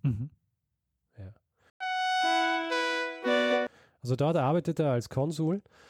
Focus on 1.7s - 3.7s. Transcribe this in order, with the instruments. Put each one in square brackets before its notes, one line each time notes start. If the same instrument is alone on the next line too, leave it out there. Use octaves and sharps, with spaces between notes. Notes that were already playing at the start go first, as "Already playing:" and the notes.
[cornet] F#5
[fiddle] E4
[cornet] B4
[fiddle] B3 D5 [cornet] F#4